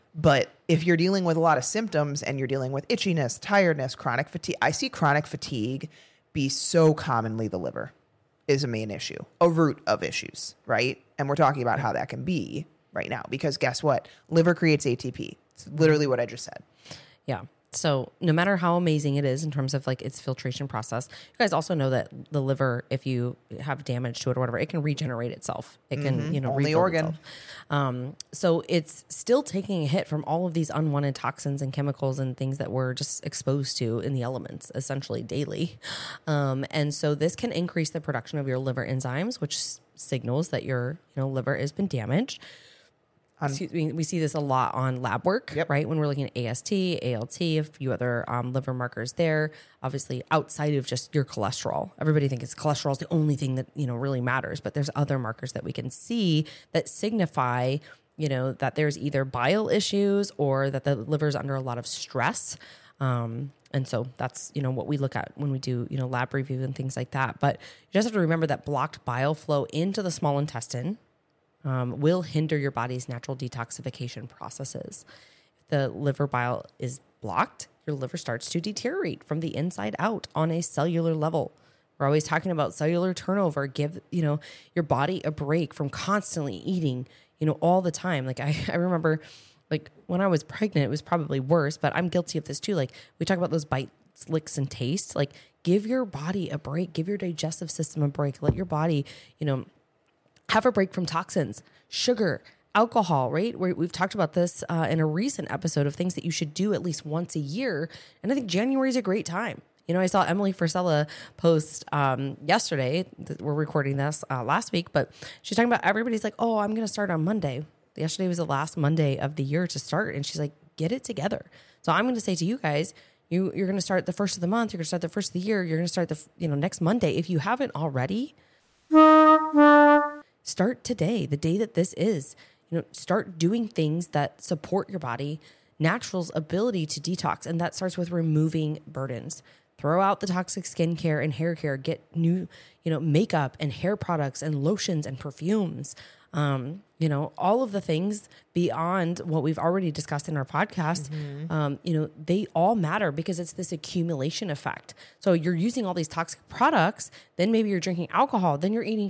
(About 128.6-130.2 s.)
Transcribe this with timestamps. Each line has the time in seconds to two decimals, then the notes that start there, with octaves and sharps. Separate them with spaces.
128.92 D#4
129.53 D4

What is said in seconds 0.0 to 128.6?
but if you're dealing with a lot of symptoms and you're dealing with itchiness, tiredness, chronic fatigue, I see chronic fatigue be so commonly the liver is a main issue, a root of issues, right? And we're talking about how that can be right now because guess what? Liver creates ATP. It's literally what I just said. Yeah. So no matter how amazing it is in terms of like its filtration process, you guys also know that the liver, if you have damage to it or whatever, it can regenerate itself. It can, you know, Mm-hmm. Only organ. itself. Um, so it's still taking a hit from all of these unwanted toxins and chemicals and things that we're just exposed to in the elements essentially daily. Um, and so this can increase the production of your liver enzymes, which s- signals that your you know liver has been damaged. Excuse me, we see this a lot on lab work, Yep. right? When we're looking at AST, ALT, a few other um, liver markers there. Obviously, outside of just your cholesterol, everybody thinks cholesterol is the only thing that you know really matters, but there's other markers that we can see that signify, you know, that there's either bile issues or that the liver's under a lot of stress. Um, and so that's you know what we look at when we do you know lab review and things like that. But you just have to remember that blocked bile flow into the small intestine um, will hinder your body's natural detoxification processes. If the liver bile is blocked, your liver starts to deteriorate from the inside out on a cellular level. We're always talking about cellular turnover. Give you know your body a break from constantly eating, you know, all the time. Like I, I remember, like when I was pregnant, it was probably worse, but I'm guilty of this too. Like we talk about those bites, licks, and taste. Like give your body a break. Give your digestive system a break. Let your body, you know, have a break from toxins, sugar, alcohol, right? we we've talked about this uh, in a recent episode of things that you should do at least once a year. And I think January is a great time. You know, I saw Emily Forsella post um, yesterday. We're recording this uh, last week, but she's talking about everybody's like, oh, I'm going to start on Monday. Yesterday was the last Monday of the year to start. And she's like, get it together. So I'm going to say to you guys, you, you're going to start the first of the month. You're going to start the first of the year. You're going to start the, you know, next Monday. If you haven't already,